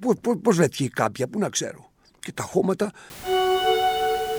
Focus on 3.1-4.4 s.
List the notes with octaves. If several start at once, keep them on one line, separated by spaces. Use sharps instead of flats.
F#4 F#5
A4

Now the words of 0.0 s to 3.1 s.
Πώς βρέθηκε η κάπια, πού να ξέρω και τα χώματα